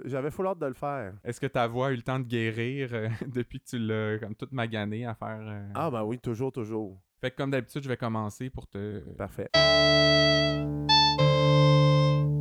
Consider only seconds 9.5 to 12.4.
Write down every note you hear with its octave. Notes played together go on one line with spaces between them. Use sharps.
D2 E5
A5
D3 C5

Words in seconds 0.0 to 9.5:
J'avais full hâte de le faire. Est-ce que ta voix a eu le temps de guérir euh, depuis que tu l'as comme toute maganée à faire? euh, Ah, ben oui, toujours, toujours. Fait que comme d'habitude, je vais commencer pour te Parfait.